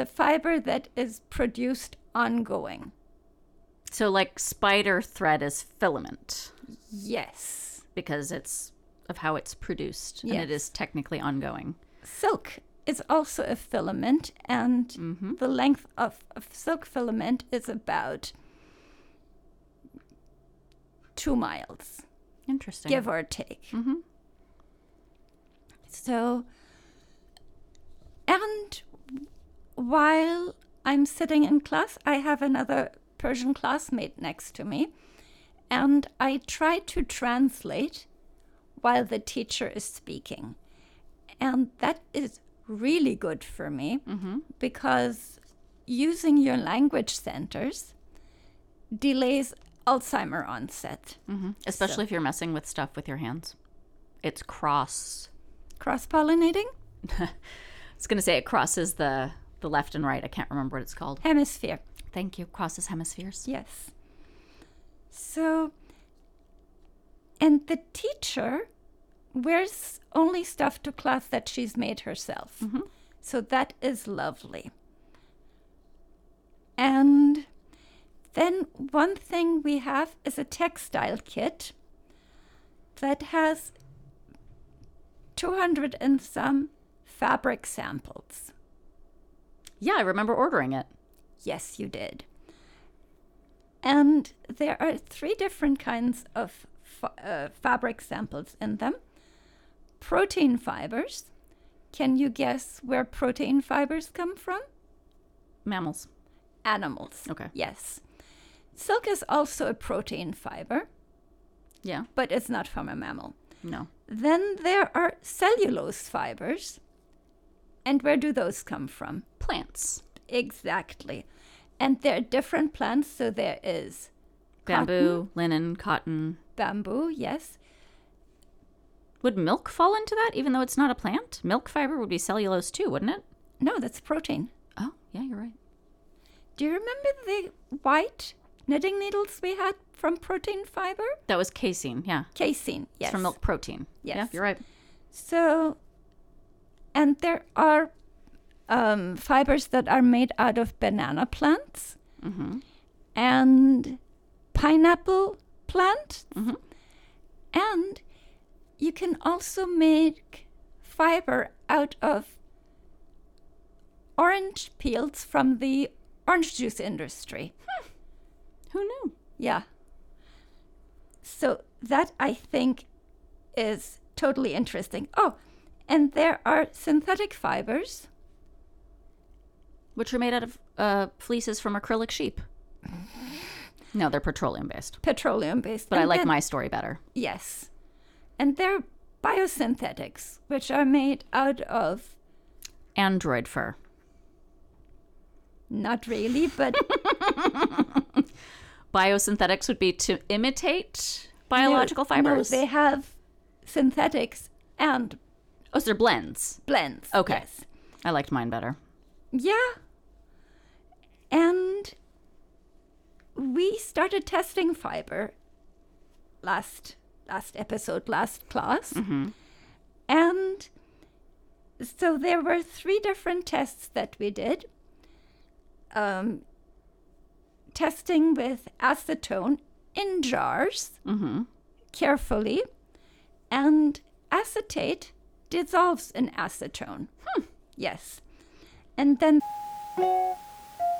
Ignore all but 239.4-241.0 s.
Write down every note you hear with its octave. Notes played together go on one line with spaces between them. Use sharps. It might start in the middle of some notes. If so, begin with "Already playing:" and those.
Already playing: G#5
F#4 C#5 F#5
F5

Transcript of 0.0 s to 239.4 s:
a fiber that is produced ongoing. So, like spider thread is filament Yes. because it's of how it's produced, and it is technically ongoing. Silk is also a filament, and mm-hmm. the length of, of silk filament is about two miles. Interesting. give or take. Mm-hmm. So, and while I'm sitting in class, I have another Persian classmate next to me, and I try to translate while the teacher is speaking. And that is really good for me mm-hmm. because using your language centers delays Alzheimer onset. Mm-hmm. Especially if you're messing with stuff with your hands. It's cross. Cross pollinating? I was going to say it crosses the, the left and right. I can't remember what it's called. Hemisphere. Thank you. Crosses hemispheres. Yes. So, and the teacher wears only stuff to class that she's made herself. Mm-hmm. So that is lovely. And then one thing we have is a textile kit that has 200 and some fabric samples. Yeah, I remember ordering it. Yes, you did. And there are three different kinds of fa- uh, fabric samples in them protein fibers. Can you guess where protein fibers come from? Mammals. Animals. Okay. Yes. Silk is also a protein fiber, Yeah. but it's not from a mammal. No. Then there are cellulose fibers. And where do those come from? Plants. Exactly. And there are different plants. So there is Bamboo, linen, cotton. bamboo, yes. Would milk fall into that, even though it's not a plant? Milk fiber would be cellulose too, wouldn't it? No, that's protein. Oh, yeah, you're right. Do you remember the white knitting needles we had from protein fiber? That was casein. Yeah. Casein, yes. It's from milk protein. Yeah, Yes. you're right. So, and there are um, fibers that are made out of banana plants mm-hmm. and pineapple plant. Mm-hmm. And you can also make fiber out of orange peels from the orange juice industry. Hmm. Who knew? Yeah. So that I think is totally interesting. Oh, and there are synthetic fibers. Which are made out of uh, fleeces from acrylic sheep. No, they're petroleum based. petroleum based. But I like my story better. Yes. And they're biosynthetics, which are made out of, Android fur. not really, but Biosynthetics would be to imitate biological no, fibers. No, they have synthetics and oh, so they're blends. blends. Okay. Yes. I liked mine better. Yeah. And we started testing fiber last last episode, last class. Mm-hmm. And so there were three different tests that we did. Um, testing with acetone in jars mm-hmm. carefully, and acetate dissolves in acetone. Hmm. Yes. And then